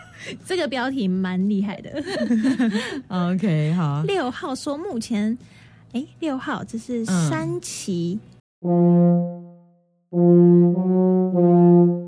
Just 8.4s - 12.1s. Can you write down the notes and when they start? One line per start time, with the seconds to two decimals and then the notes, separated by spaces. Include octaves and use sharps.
8.64 F3
10.13 F3
10.73 F#3
11.33 F3